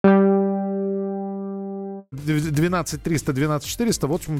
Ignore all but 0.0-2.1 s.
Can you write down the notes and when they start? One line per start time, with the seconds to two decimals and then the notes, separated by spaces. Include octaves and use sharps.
0.04 G3 G4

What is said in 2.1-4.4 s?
12 300, 12 400. Вот